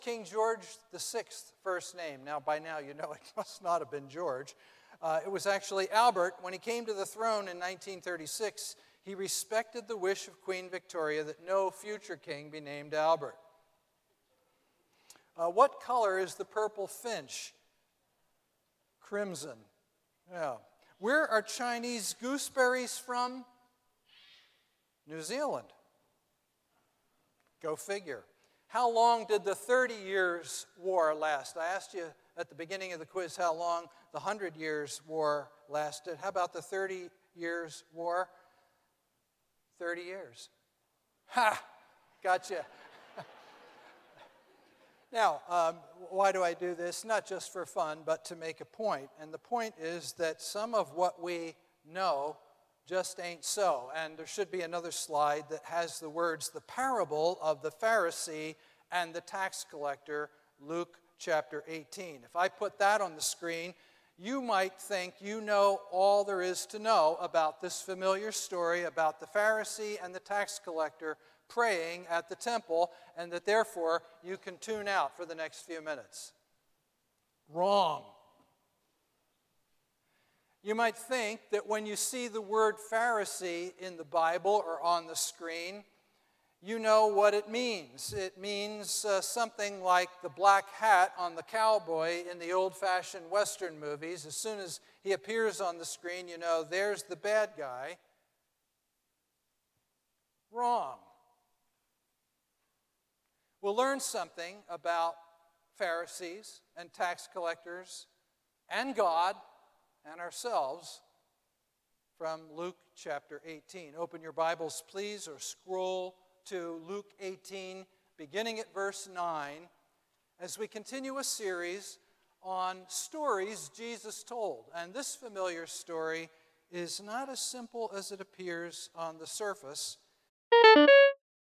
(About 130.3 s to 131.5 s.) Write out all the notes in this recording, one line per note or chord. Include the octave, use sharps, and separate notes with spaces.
A#4
A4
D4
C#5